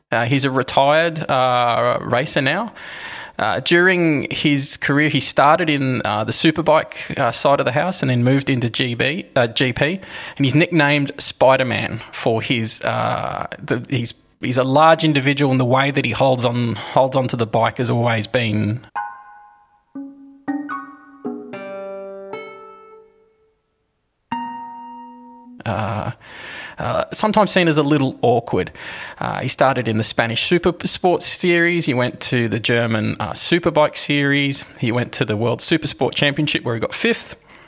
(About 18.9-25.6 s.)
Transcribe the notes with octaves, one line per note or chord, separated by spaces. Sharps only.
G#5 A#5 C6 F#6 G6
C#4
C#4 D4 G5 A#6
C#6 D#6 F#6
B3 D4 G#4
G3
A4
B3 A#5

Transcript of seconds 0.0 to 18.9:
Uh, he's a retired uh, racer now. Uh, during his career, he started in uh, the superbike uh, side of the house and then moved into GB, uh, GP. And he's nicknamed Spider Man for his uh, the, he's he's a large individual, and the way that he holds on holds onto the bike has always been.